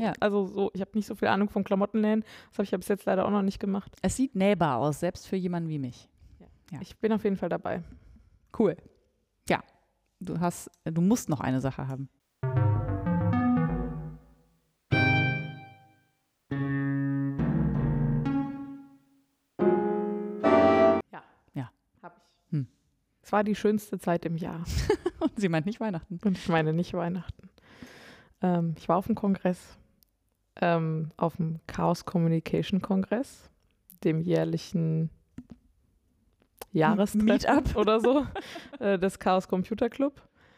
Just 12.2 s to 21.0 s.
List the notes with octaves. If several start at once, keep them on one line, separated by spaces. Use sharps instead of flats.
C3
G#2
G1
G2
F3
G#2
B3
E3
G#1
G#2 C3 D#3 G5
C#3
C2 D3 E3 A#3
E1 D3 A#3
C#4
F3 F#3 G#3
F#2 A2 A#3 D4 G4 E5